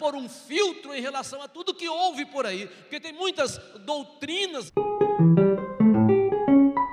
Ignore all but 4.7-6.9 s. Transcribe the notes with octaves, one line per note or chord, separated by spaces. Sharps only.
G#4
G#4
E3
G3
C5
A3
A2
G4
G#4
C#4
B5